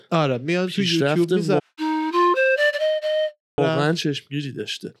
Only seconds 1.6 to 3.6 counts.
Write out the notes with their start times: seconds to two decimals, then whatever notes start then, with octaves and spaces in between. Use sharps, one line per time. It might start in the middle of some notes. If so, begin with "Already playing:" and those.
1.78 D#4
2.12 F4
2.35 C5
2.56 D5
2.73 D5
2.79 D#5
3.01 D#5